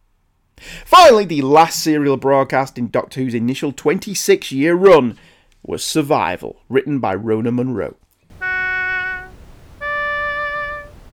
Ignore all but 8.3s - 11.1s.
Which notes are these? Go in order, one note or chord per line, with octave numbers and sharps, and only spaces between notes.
F#4
D5